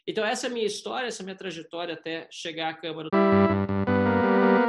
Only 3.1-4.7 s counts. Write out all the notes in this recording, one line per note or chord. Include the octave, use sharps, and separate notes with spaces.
G3 E4
G2
G2
G2
G2 B3
A#3
G3
A#3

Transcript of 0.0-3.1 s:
Então, essa é a minha história, essa é a minha trajetória até chegar à Câmara